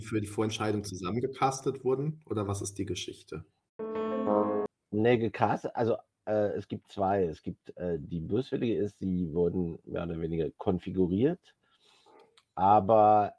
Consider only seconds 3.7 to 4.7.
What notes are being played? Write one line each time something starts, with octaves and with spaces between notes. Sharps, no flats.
A3
A3
C4
G#2 A3
G#3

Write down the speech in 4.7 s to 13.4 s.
Nee, gecastet, also äh, es gibt zwei. Es gibt äh, die böswillige ist, sie wurden mehr oder weniger konfiguriert. Aber